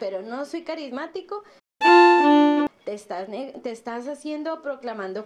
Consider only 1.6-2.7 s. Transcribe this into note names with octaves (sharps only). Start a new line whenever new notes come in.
F4 A5
D4